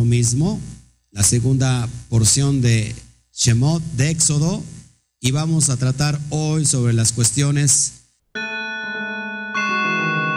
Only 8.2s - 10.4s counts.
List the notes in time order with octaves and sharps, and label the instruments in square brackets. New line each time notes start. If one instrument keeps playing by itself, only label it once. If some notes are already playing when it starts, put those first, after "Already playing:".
[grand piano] A3 [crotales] F#6 A6 D#7
[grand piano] G#3
A3
[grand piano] G#3 [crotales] C#6 F#6 C7 E7
[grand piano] F#3
E3
D#3
C#3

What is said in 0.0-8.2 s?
mismo. La segunda porción de Shemot, de Éxodo, y vamos a tratar hoy sobre las cuestiones,